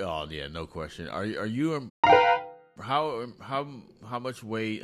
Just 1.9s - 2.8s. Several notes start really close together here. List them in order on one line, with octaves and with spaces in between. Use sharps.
A#5 F5 G5 B4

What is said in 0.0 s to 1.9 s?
Oh yeah, no question. Are you? Are you?